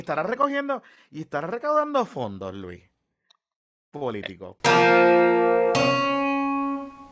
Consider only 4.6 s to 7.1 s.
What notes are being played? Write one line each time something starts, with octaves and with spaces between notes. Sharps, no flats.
F3 A#3
C#4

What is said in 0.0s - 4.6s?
estará recogiendo, y estará recaudando fondos, Luis. Políticos.